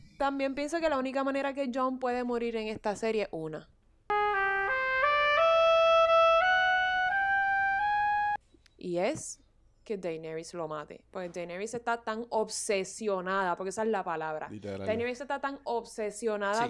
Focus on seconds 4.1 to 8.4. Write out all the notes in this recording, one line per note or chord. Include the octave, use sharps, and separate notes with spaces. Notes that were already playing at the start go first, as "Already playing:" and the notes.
Already playing: G#4
G4
C5
D5
E5
E5
F#5
G5
G#5